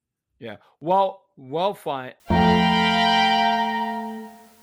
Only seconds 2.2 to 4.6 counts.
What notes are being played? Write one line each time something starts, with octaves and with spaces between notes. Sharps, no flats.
F2 A3 F5 G5 A#5 B5